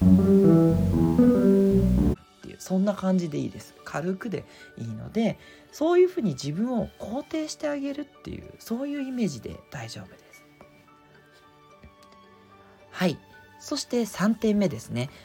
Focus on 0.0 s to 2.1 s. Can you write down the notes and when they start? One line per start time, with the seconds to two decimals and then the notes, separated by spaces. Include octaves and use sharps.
0.01 F#2
0.19 G3
0.44 E3
0.70 F#1
0.93 E2
1.19 B3
1.35 G3
1.71 B1
1.98 D2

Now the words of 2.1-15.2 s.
っていう、そんな感じでいいです。軽くでいいので、そういうふうに自分を肯定してあげるっていう、そういうイメージで大丈夫です。はい。そして3点目ですね。